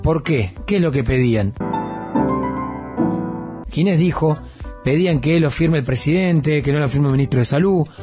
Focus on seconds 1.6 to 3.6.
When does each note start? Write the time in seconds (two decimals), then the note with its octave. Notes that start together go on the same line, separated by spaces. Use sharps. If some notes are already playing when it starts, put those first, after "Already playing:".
Already playing: B1 A2 E3 G3 B3
1.73 A5
2.15 D2 C3 G3 C4 A5
2.29 C6
2.43 B5
2.57 C6
2.97 B1 A2 E3 B3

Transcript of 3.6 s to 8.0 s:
¿Quiénes dijo? Pedían que lo firme el presidente, que no lo firme el ministro de Salud,